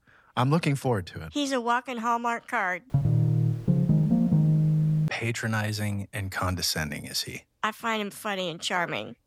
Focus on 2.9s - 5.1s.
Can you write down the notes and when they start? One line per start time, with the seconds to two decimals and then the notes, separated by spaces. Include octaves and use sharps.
2.94 C#3
3.05 A#2 D#3
3.68 C#3 F3
3.89 D#3 G#3
4.10 F3 A#3
4.31 D#3 G#3